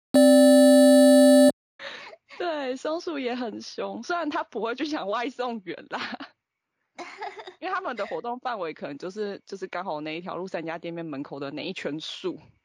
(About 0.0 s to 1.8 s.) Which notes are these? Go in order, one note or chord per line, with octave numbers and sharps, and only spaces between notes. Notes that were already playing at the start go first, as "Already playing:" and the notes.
C4 D5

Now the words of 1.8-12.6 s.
对，松鼠也很凶，虽然它不会去抢外送员啦，因为他们的活动范围可能就是就是刚好那一条路三家店面门口的那一圈树。